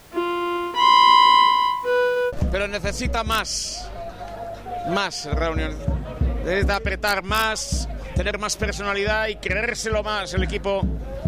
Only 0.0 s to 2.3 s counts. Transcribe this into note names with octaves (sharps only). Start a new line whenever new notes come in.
F4
B5 C6
B4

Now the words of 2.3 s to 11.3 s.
pero necesita más. Más el Real Unión. Necesita apretar más, tener más personalidad y creérselo más el equipo